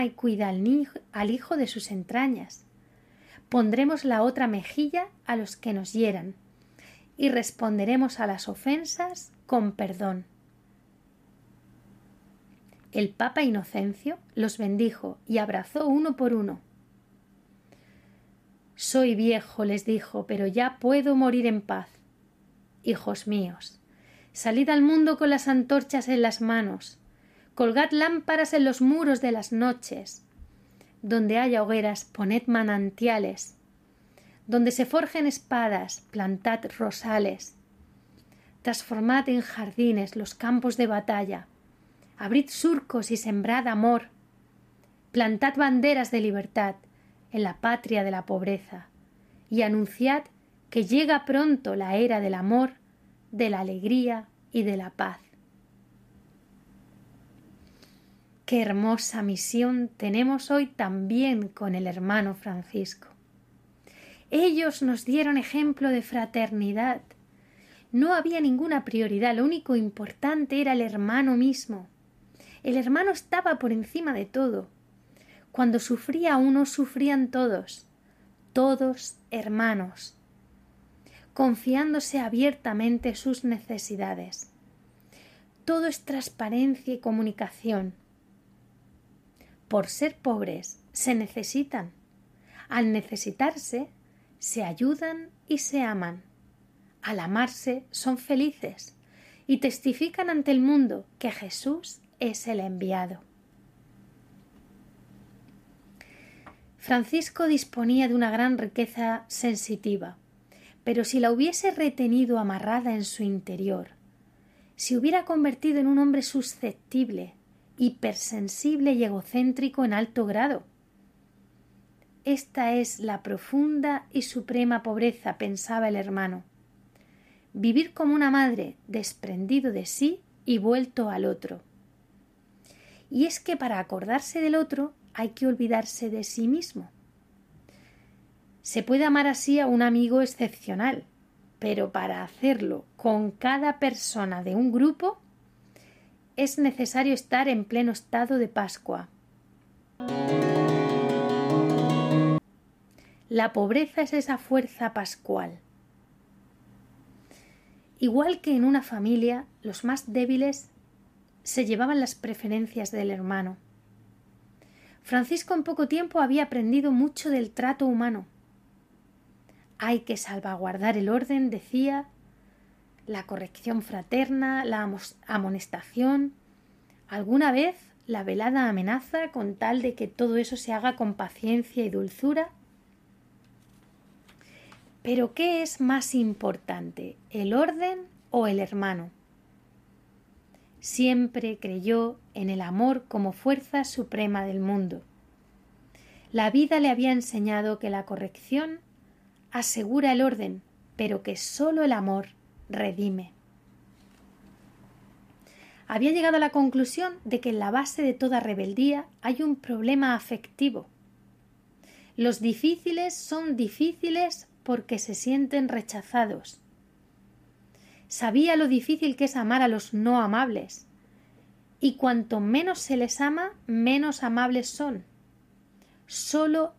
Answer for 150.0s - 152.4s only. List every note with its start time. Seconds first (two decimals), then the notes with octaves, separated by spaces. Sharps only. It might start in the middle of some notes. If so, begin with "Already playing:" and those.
Already playing: B3 C#5
150.08 C#3
150.28 D#3 G#4
150.42 F#4
150.49 B3
150.55 D#4
150.68 C#3 B4
150.89 B3
151.09 B3 B4
151.29 C#3
151.50 D#3
151.70 B3
151.78 B4
151.89 B3 C#5
152.11 D#3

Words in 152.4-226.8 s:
la pobreza es esa fuerza pascual. Igual que en una familia, los más débiles se llevaban las preferencias del hermano. Francisco en poco tiempo había aprendido mucho del trato humano. Hay que salvaguardar el orden, decía, la corrección fraterna, la amonestación, alguna vez la velada amenaza con tal de que todo eso se haga con paciencia y dulzura. Pero ¿qué es más importante, el orden o el hermano? Siempre creyó en el amor como fuerza suprema del mundo. La vida le había enseñado que la corrección asegura el orden, pero que sólo el amor redime. Había llegado a la conclusión de que en la base de toda rebeldía hay un problema afectivo. Los difíciles son difíciles porque se sienten rechazados. Sabía lo difícil que es amar a los no amables, y cuanto menos se les ama, menos amables son. Solo